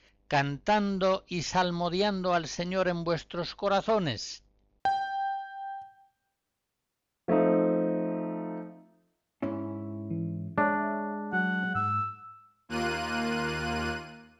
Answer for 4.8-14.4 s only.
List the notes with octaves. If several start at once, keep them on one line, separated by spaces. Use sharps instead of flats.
G5
F3 A3 C4 D#4
G#2 C#4 E4
E3
G#3 D4 C#5 E5
F#3 F#5
G#2 E6
D#2 A#3 F4 F#6 D#7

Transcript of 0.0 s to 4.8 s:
cantando y salmodiando al Señor en vuestros corazones,